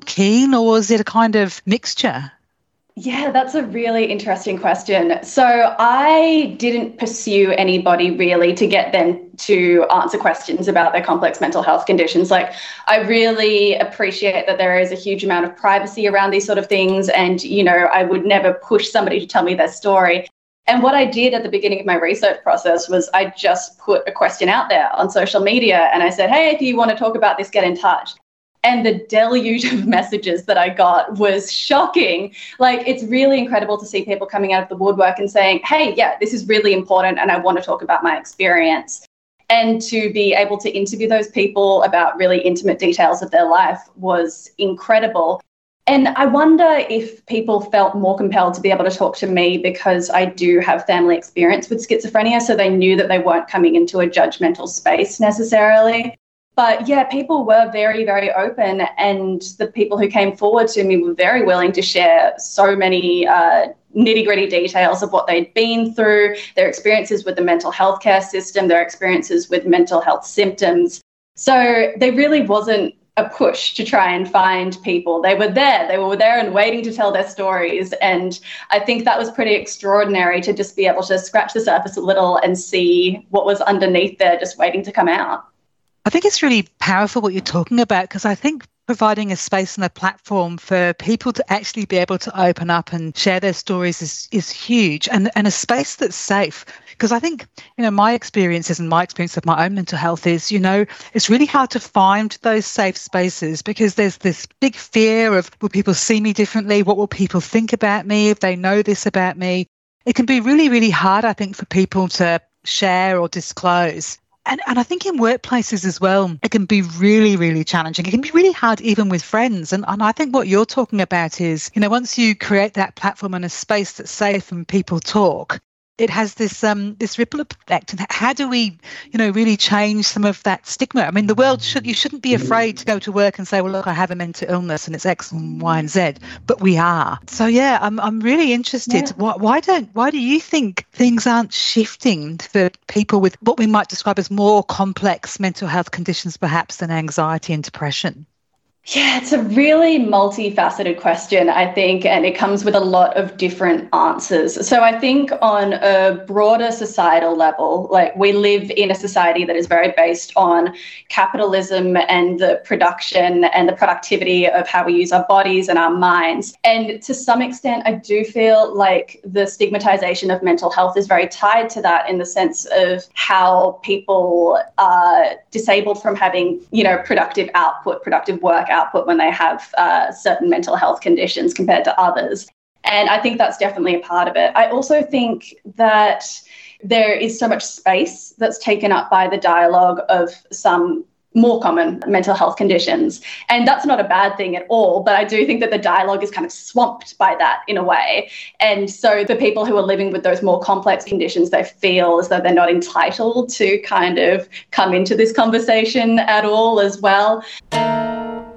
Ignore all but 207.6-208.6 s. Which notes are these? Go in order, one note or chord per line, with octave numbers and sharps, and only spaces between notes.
D#3 A3 A#3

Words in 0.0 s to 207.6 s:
keen, or was it a kind of mixture? Yeah, that's a really interesting question. So, I didn't pursue anybody really to get them to answer questions about their complex mental health conditions. Like, I really appreciate that there is a huge amount of privacy around these sort of things. And, you know, I would never push somebody to tell me their story. And what I did at the beginning of my research process was I just put a question out there on social media and I said, hey, if you want to talk about this, get in touch and the deluge of messages that I got was shocking. Like, it's really incredible to see people coming out of the woodwork and saying, Hey, yeah, this is really important, and I want to talk about my experience. And to be able to interview those people about really intimate details of their life was incredible. And I wonder if people felt more compelled to be able to talk to me because I do have family experience with schizophrenia. So they knew that they weren't coming into a judgmental space necessarily. But yeah, people were very, very open, and the people who came forward to me were very willing to share so many uh, nitty gritty details of what they'd been through, their experiences with the mental health care system, their experiences with mental health symptoms. So there really wasn't a push to try and find people. They were there, they were there and waiting to tell their stories. And I think that was pretty extraordinary to just be able to scratch the surface a little and see what was underneath there, just waiting to come out. I think it's really powerful what you're talking about because I think providing a space and a platform for people to actually be able to open up and share their stories is, is huge and, and a space that's safe. Because I think, you know, my experiences and my experience of my own mental health is, you know, it's really hard to find those safe spaces because there's this big fear of will people see me differently? What will people think about me if they know this about me? It can be really, really hard, I think, for people to share or disclose. And, and I think in workplaces as well, it can be really, really challenging. It can be really hard even with friends. And, and I think what you're talking about is, you know, once you create that platform and a space that's safe and people talk, it has this um, this ripple effect. And how do we, you know, really change some of that stigma? I mean, the world should you shouldn't be afraid to go to work and say, well, look, I have a mental illness and it's X and Y and Z, but we are. So yeah, I'm I'm really interested. Yeah. Why why don't why do you think things aren't shifting for people with what we might describe as more complex mental health conditions, perhaps than anxiety and depression? Yeah, it's a really multifaceted question, I think, and it comes with a lot of different answers. So, I think on a broader societal level, like we live in a society that is very based on capitalism and the production and the productivity of how we use our bodies and our minds. And to some extent, I do feel like the stigmatization of mental health is very tied to that in the sense of how people are disabled from having, you know, productive output, productive work when they have uh, certain mental health conditions compared to others. And I think that's definitely a part of it. I also think that there is so much space that's taken up by the dialogue of some more common mental health conditions. And that's not a bad thing at all. But I do think that the dialogue is kind of swamped by that in a way. And so the people who are living with those more complex conditions, they feel as though they're not entitled to kind of come into this conversation at all as well.